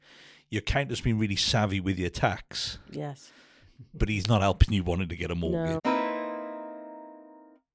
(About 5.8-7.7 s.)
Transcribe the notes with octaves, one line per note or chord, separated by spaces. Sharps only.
A#3 C4 D#4 E4 B4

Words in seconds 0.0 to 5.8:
your accountant's been really savvy with your tax, Yes. But he's not helping you wanting to get a mortgage.